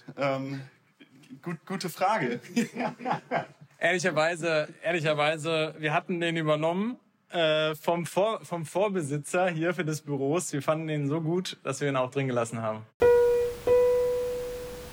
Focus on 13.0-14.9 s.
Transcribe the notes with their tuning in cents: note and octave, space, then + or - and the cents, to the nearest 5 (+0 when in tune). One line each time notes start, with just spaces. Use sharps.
B4 -45
B4 -5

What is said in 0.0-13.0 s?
Ähm, gut, gute Frage. ehrlicherweise, ehrlicherweise, wir hatten den übernommen äh, vom, Vor vom Vorbesitzer hier für das Büros. Wir fanden den so gut, dass wir ihn auch drin gelassen haben.